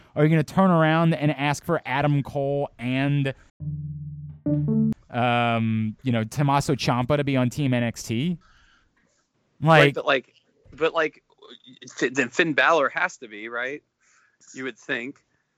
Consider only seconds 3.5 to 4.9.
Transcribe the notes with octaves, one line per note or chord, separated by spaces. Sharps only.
E2 D3
E2 D3 D4
A3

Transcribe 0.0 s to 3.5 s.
are you going to turn around and ask for Adam Cole and